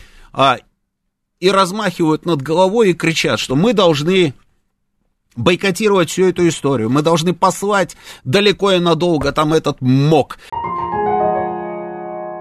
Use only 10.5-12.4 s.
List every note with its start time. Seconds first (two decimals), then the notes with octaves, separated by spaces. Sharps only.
10.52 A#5
10.64 F3 C6
10.78 A#5
10.92 G#3 G#5
11.06 F#5
11.20 F3 D#5
11.35 C#5